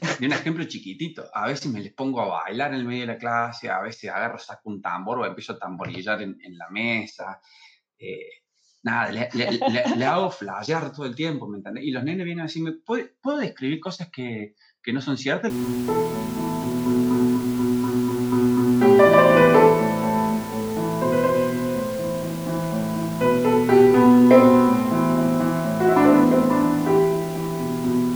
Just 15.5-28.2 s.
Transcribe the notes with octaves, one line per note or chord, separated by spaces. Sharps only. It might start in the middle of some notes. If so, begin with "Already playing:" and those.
Already playing: B2
B2
E3 A4
A2
E3
B2
B2
B2
B2
B2
B2
B2
B2
B2
A2 G4
D5
E3
D5
C5
E3
B4
E3 A4
A2
A2
A2
A2
E3
B2 C5
B4
B2 C5
B2
A2
E3
E3
E3
A2
E3
B2 B4
B2 A4
B2 G4
B2 B3
B2
C4
B2
A2
E3
E3
E3
A2
F#4
A2 E4
D4
C4
E3 B3
C4
A2
D4
E3
E3 G4
E3
E3
B2
B2